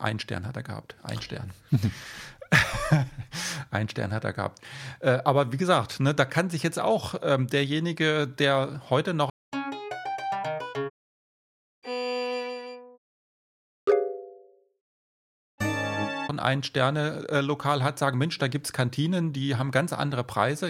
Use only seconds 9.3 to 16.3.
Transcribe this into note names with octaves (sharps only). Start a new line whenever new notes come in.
C#4
G#4
F#5
G5
G5
G3
D#3
B4
C#3
B3 D7
G4 G#4 B4 C#5 F5
G#2 D#3 C#4 D#4 D5 F#5 A5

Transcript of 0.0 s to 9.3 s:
Ein Stern hat er gehabt. Ein Stern. Ein Stern hat er gehabt. Äh, aber wie gesagt, ne, da kann sich jetzt auch ähm, derjenige, der heute noch